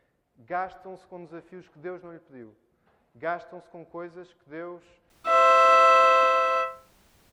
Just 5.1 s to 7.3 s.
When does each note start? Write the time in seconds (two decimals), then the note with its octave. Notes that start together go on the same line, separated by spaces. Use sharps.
5.27 C5 E5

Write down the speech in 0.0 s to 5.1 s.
Gastam-se com desafios que Deus não lhe pediu. Gastam-se com coisas que Deus